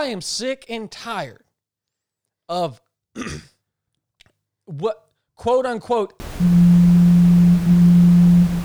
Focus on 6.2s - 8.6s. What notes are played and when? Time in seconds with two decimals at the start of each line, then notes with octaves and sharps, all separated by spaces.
6.40 F3
7.66 F3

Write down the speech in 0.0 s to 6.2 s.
am sick and tired of what quote unquote